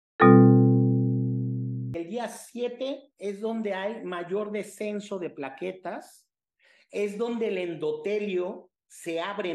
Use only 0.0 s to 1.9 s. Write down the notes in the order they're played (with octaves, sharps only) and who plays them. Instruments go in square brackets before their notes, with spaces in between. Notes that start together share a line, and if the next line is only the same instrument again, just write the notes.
[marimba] B2 G3 C4 F4 A4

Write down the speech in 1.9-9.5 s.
el día 7 es donde hay mayor descenso de plaquetas, es donde el endotelio se abre